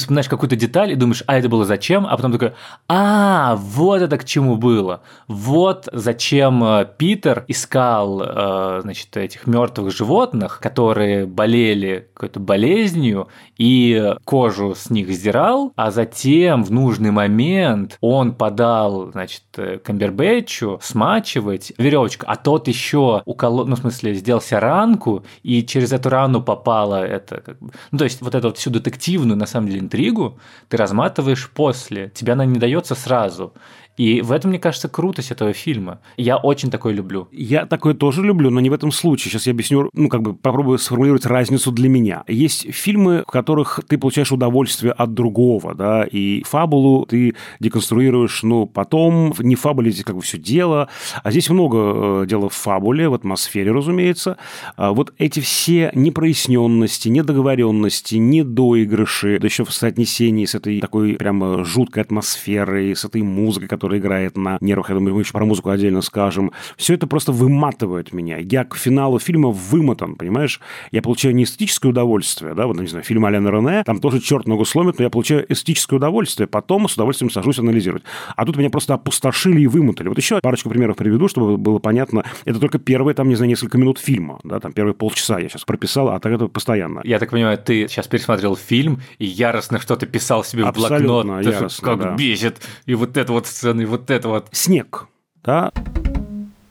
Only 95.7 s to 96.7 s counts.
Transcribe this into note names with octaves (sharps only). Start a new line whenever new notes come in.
A#3
B3
E4
C#4
G#3